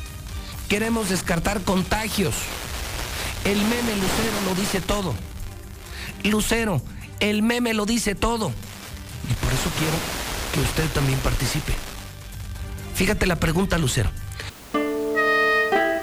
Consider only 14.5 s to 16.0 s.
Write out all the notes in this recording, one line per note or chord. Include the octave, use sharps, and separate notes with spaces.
A3 D4
D#5
E4 G4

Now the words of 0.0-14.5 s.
Queremos descartar contagios. El meme Lucero lo dice todo. Lucero, el meme lo dice todo. Y por eso quiero que usted también participe. Fíjate la pregunta, Lucero.